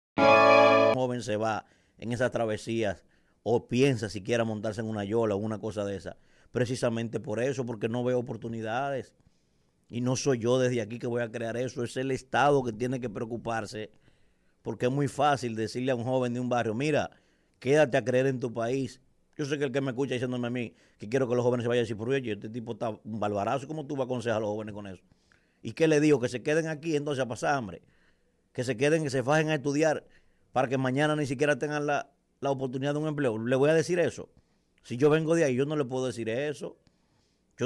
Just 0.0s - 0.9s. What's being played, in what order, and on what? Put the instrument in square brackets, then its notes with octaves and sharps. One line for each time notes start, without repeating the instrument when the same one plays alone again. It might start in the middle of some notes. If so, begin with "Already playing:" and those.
[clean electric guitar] A2 [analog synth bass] C#4 [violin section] D5 G#5